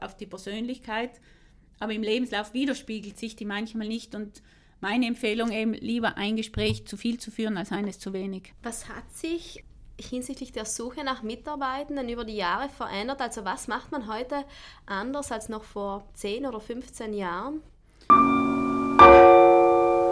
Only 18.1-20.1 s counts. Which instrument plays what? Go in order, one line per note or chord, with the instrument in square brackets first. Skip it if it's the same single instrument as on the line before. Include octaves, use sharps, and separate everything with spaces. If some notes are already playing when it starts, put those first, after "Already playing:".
Already playing: [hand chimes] A#3 C#4 F#4 [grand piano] D6
[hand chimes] F4 A#4 C#5 F#5 A5 [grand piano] D6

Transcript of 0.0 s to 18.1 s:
auf die Persönlichkeit. Aber im Lebenslauf widerspiegelt sich die manchmal nicht und meine Empfehlung eben lieber ein Gespräch zu viel zu führen als eines zu wenig. Was hat sich hinsichtlich der Suche nach Mitarbeitenden über die Jahre verändert? Also was macht man heute anders als noch vor 10 oder 15 Jahren?